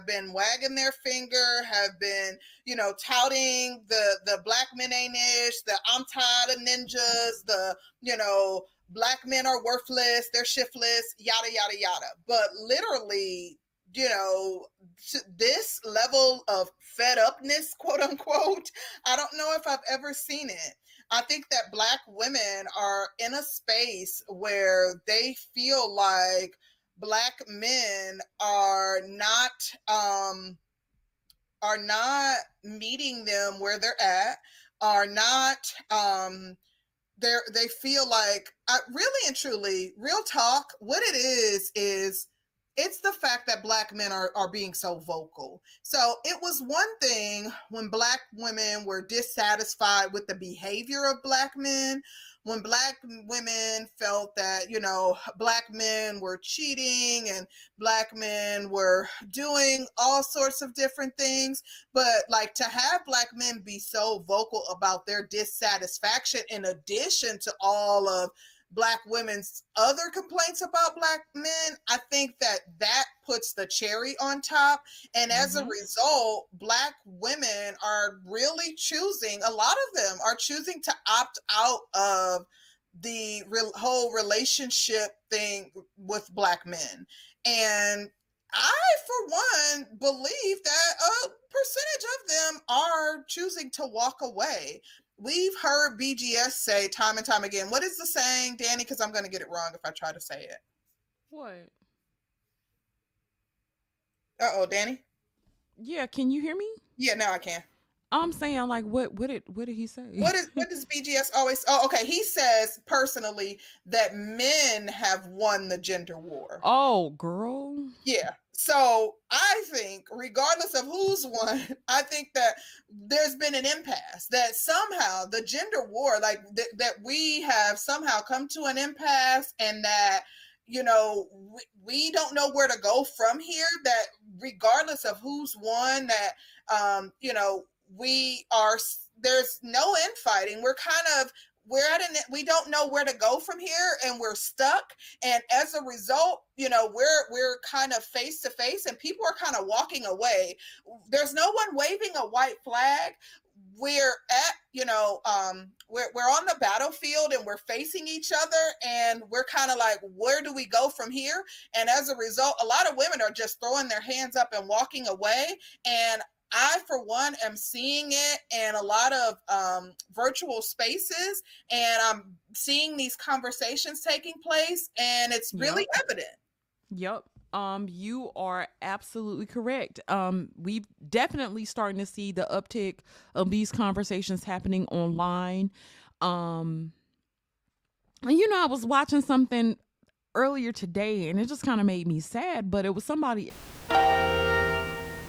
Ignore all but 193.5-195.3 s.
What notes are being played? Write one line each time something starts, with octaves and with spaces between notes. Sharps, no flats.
E2 C3 E4 A#4 G5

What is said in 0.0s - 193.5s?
been wagging their finger, have been, you know, touting the the black men ain't ish, the I'm tired of ninjas, the, you know, black men are worthless, they're shiftless, yada yada yada. But literally, you know, this level of fed upness, quote unquote, I don't know if I've ever seen it. I think that Black women are in a space where they feel like Black men are not um, are not meeting them where they're at, are not um, they they feel like uh, really and truly, real talk. What it is is it's the fact that black men are, are being so vocal. So it was one thing when black women were dissatisfied with the behavior of black men, when black women felt that, you know, black men were cheating and black men were doing all sorts of different things. But like to have black men be so vocal about their dissatisfaction in addition to all of black women's other complaints about black men i think that that puts the cherry on top and as mm-hmm. a result black women are really choosing a lot of them are choosing to opt out of the re- whole relationship thing with black men and I, for one, believe that a percentage of them are choosing to walk away we've heard BGS say time and time again. What is the saying, Danny? Because I'm going to get it wrong if I try to say it. What? Uh oh, Danny. Yeah, can you hear me? Yeah, now I can. I'm saying like what what did what did he say? What is what does BGS always oh okay, he says personally that men have won the gender war. Oh girl. Yeah. So I think, regardless of who's won, I think that there's been an impasse. That somehow the gender war, like th- that, we have somehow come to an impasse, and that you know we, we don't know where to go from here. That regardless of who's won, that um, you know we are. There's no infighting. We're kind of we're at an we don't know where to go from here and we're stuck and as a result you know we're we're kind of face to face and people are kind of walking away there's no one waving a white flag we're at you know um we're, we're on the battlefield and we're facing each other and we're kind of like where do we go from here and as a result a lot of women are just throwing their hands up and walking away and I, for one, am seeing it in a lot of um, virtual spaces, and I'm seeing these conversations taking place, and it's really yep. evident. Yep. Um, you are absolutely correct. Um, we've definitely starting to see the uptick of these conversations happening online. Um, you know, I was watching something earlier today, and it just kind of made me sad. But it was somebody